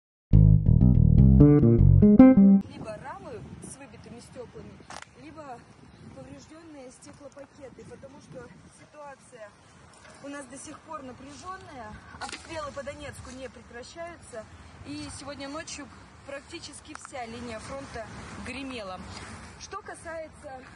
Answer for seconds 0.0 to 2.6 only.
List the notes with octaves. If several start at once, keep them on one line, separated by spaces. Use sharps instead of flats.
G#1
D#1
B1
D#1
C2
D3
A#2
F#1
G#3
C4
G3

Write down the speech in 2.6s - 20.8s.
либо рамы с выбитыми стеклами, либо поврежденные стеклопакеты, потому что ситуация у нас до сих пор напряженная, обстрелы по Донецку не прекращаются, и сегодня ночью практически вся линия фронта гремела. Что касается